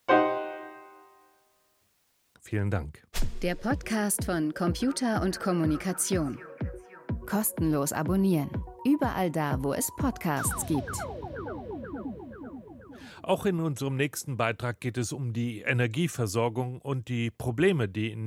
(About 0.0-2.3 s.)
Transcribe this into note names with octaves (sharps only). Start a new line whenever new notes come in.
D#4 G4 C5 F#5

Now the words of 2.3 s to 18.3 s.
Vielen Dank. Der Podcast von Computer und Kommunikation. Kostenlos abonnieren. Überall da, wo es Podcasts gibt. Auch in unserem nächsten Beitrag geht es um die Energieversorgung und die Probleme, die in